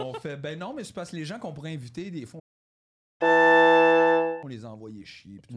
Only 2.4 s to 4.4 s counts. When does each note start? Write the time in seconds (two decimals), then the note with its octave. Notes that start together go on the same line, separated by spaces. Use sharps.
3.22 E3 A5